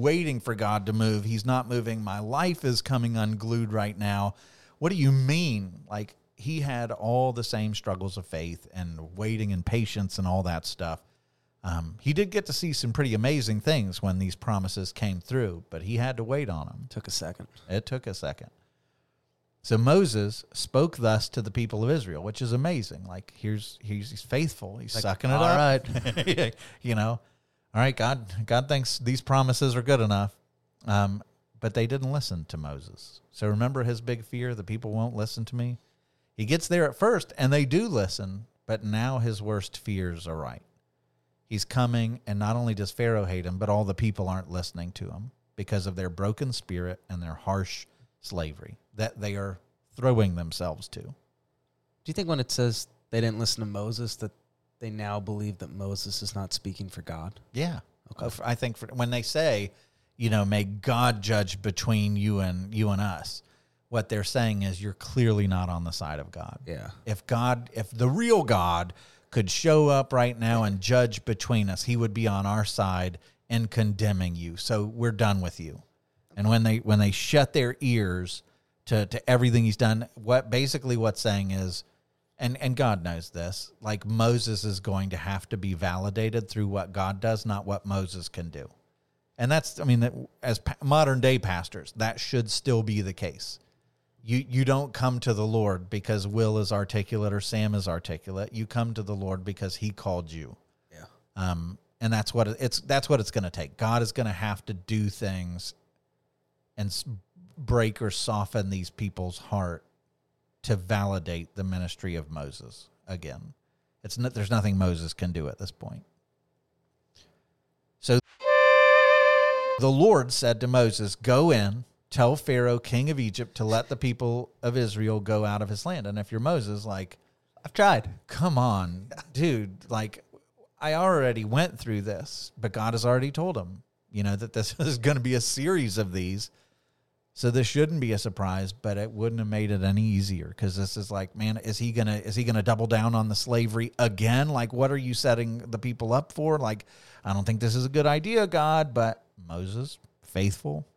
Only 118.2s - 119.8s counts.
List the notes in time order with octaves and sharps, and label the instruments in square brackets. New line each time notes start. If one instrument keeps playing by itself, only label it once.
[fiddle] C5 [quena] D5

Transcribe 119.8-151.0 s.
the Lord said to Moses, "Go in, tell Pharaoh, king of Egypt, to let the people of Israel go out of his land." And if you're Moses, like, I've tried. Come on, dude. Like, I already went through this, but God has already told him, you know, that this is going to be a series of these so this shouldn't be a surprise, but it wouldn't have made it any easier because this is like, man, is he gonna is he gonna double down on the slavery again? Like, what are you setting the people up for? Like, I don't think this is a good idea, God. But Moses, faithful,